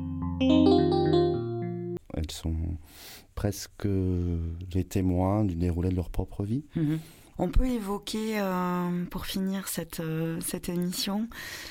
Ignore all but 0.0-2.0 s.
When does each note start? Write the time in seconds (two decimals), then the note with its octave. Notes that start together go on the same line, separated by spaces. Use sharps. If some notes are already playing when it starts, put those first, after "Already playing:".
Already playing: F2 D#3 C4
0.22 F2
0.41 C4
0.50 F2 D#4
0.66 G4
0.71 F4
0.78 D#3
0.92 G4
1.05 D#3
1.13 F4
1.34 A#2
1.62 F3